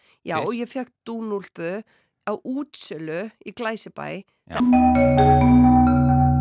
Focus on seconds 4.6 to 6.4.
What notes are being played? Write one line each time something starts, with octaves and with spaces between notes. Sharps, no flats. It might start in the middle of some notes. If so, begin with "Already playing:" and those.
Already playing: B3
D#2 D#5
C#3 C#5
D#2 G#4
B3
D#2
C#3
D#2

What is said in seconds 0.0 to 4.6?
Já, Fyrst. og ég fekk dúnúlpu á útsölu í Glæsibæ